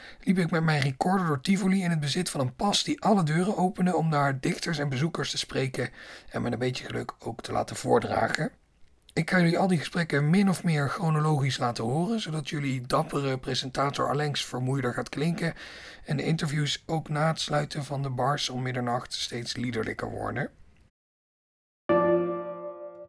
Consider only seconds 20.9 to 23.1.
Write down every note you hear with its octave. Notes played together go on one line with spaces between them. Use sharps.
F3 D5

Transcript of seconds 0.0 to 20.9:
liep ik met mijn recorder door Tivoli in het bezit van een pas die alle deuren opende om naar dichters en bezoekers te spreken en met een beetje geluk ook te laten voordragen. Ik ga jullie al die gesprekken min of meer chronologisch laten horen, zodat jullie dappere presentator allengs vermoeider gaat klinken en de interviews ook na het sluiten van de bars om middernacht steeds liederlijker worden.